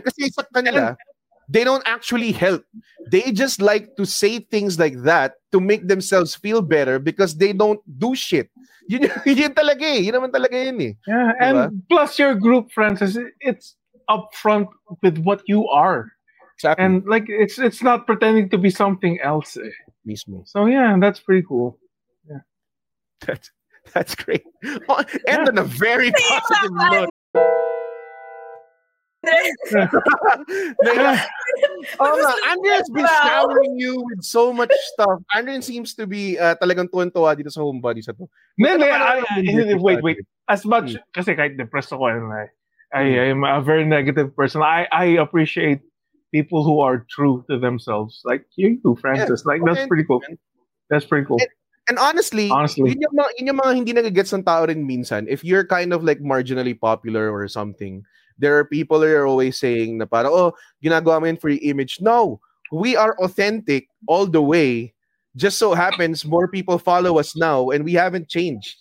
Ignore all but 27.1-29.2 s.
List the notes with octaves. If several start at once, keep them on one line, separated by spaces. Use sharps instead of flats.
A#4 B4 E5 G5